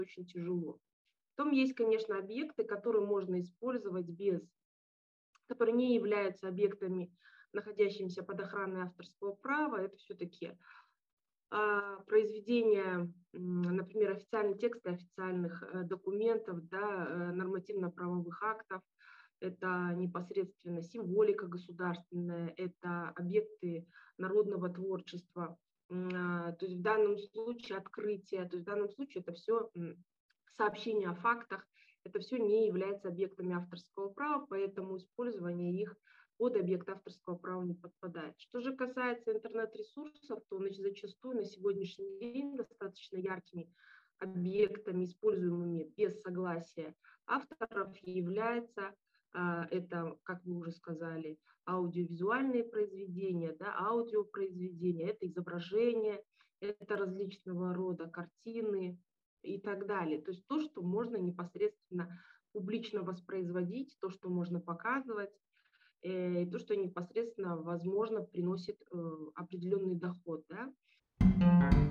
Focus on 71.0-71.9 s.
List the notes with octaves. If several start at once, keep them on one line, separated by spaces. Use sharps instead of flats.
F#3
F3
C#3
D3